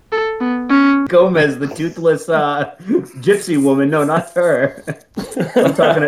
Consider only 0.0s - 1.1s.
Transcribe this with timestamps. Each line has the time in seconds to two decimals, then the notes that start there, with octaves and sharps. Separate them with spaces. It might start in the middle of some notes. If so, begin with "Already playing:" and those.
0.12 A4
0.40 B3
0.70 C#4